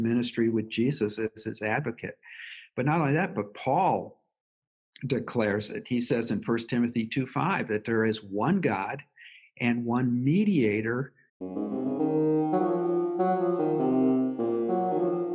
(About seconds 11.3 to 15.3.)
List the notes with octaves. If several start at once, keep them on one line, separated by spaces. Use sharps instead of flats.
F#2
G#2
C3
C#3
D#3
F#3
F3
F#3
F3
D#3
C3
A#2
F#3
D#3
F3